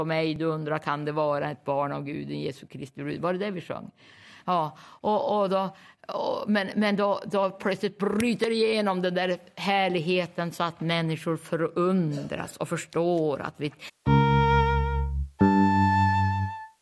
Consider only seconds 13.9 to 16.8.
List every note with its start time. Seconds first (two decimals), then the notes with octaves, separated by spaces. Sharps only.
14.07 C#2 A#4
15.41 G2 A5